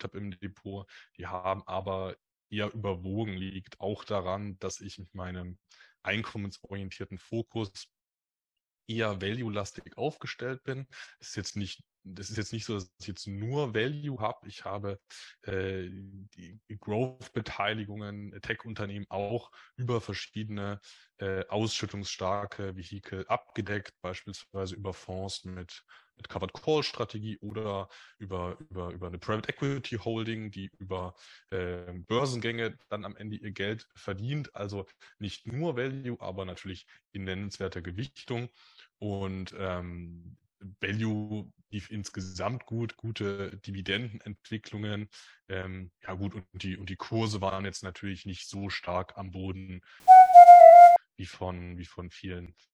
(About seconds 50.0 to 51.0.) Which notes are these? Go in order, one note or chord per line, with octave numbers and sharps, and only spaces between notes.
F#5
F5
F5
E5
F5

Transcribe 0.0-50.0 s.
habe im Depot, die haben aber eher überwogen, liegt auch daran, dass ich mit meinem einkommensorientierten Fokus eher value-lastig aufgestellt bin. Ist jetzt nicht das ist jetzt nicht so, dass ich jetzt nur Value habe. Ich habe äh, die Growth-Beteiligungen, Tech-Unternehmen auch über verschiedene äh, ausschüttungsstarke Vehikel abgedeckt, beispielsweise über Fonds mit, mit Covered Call Strategie oder über, über, über eine Private Equity Holding, die über äh, Börsengänge dann am Ende ihr Geld verdient. Also nicht nur Value, aber natürlich in nennenswerter Gewichtung. Und ähm, Value lief insgesamt gut, gute Dividendenentwicklungen. Ähm, ja gut, und die, und die Kurse waren jetzt natürlich nicht so stark am Boden